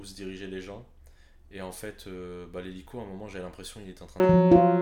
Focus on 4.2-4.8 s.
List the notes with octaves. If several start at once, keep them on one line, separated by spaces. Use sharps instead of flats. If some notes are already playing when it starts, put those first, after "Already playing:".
Already playing: F#3
F3
F4